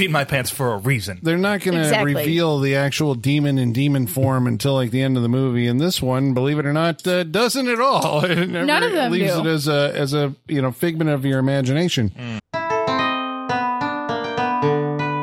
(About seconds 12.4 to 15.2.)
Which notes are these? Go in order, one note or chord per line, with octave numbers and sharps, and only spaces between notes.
E4
A4
C4
D#5
B3
D4
A#3
G5
B3
D3
B4